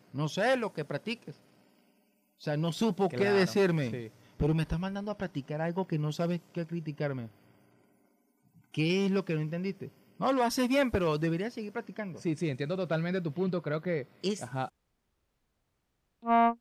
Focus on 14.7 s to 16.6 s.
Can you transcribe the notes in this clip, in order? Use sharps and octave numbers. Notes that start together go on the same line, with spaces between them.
A#3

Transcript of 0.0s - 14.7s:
No sé lo que practiques. O sea, no supo qué decirme. sí. Pero me estás mandando a practicar algo que no sabes qué criticarme. ¿Qué es lo que no entendiste? No, lo haces bien, pero deberías seguir practicando. Sí, sí, entiendo totalmente tu punto. Creo que. Es, Ajá.